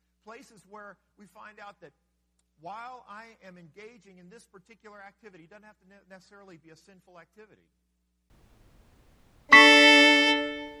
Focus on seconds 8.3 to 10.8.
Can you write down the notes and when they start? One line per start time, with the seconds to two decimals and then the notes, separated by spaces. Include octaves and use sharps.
9.52 D4 A4 C#6 B6 C7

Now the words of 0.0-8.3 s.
Places where we find out that while I am engaging in this particular activity, it doesn't have to necessarily be a sinful activity.